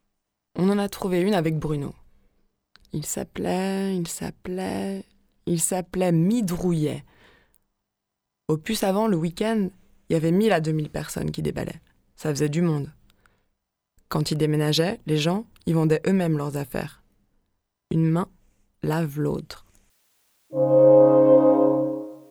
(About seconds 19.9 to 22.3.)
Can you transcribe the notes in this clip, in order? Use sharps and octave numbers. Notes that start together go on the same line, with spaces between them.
C#3 D#4 C5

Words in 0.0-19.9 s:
On en a trouvé une avec Bruno. Il s'appelait, il s'appelait, il s'appelait Midrouillet. Opus avant, le week-end, il y avait 1000 à 2000 personnes qui déballaient. Ça faisait du monde. Quand ils déménageaient, les gens, ils vendaient eux-mêmes leurs affaires. Une main lave l'autre.